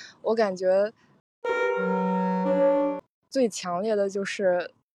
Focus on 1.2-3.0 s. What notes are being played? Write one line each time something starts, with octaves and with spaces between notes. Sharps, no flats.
G4 A#4 B4
F#3
D4 C#5